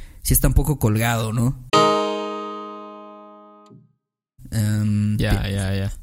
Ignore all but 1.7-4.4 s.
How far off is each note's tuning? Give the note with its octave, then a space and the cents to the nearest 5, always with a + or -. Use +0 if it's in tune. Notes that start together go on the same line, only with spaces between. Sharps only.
G#3 +5 D#4 +10 A#4 -5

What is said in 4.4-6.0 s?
Em, ya, ya, ya.